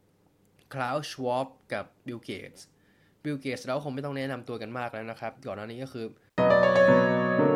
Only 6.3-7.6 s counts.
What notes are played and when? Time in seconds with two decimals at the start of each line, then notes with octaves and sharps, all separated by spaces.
6.38 B2 F#3 B3 D#5
6.50 D5
6.63 C#5
6.76 C#5
6.88 B2 F#3 B3
7.38 D3 F#3 A#3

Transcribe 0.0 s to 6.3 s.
คลาวส์ ชวาบกับบิลเกตส์บิลเกตส์เราคงไม่ต้องแนะนำตัวกันมากแล้วนะครับ ก่อนหน้านี้ก็คือ